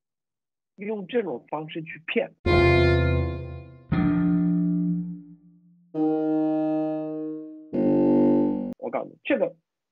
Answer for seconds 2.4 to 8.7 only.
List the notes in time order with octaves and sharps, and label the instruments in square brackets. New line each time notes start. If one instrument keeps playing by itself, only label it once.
[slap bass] E2 C3 [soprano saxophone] F4
[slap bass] F3 D4
[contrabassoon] D#3
G1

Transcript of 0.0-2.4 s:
用这种方式去骗。